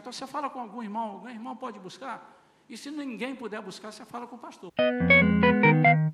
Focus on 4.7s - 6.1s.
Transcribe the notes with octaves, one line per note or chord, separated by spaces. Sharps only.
B3 D#5
F2
C#5
G#3
B3 B4
D#3 A#4
D#3 F5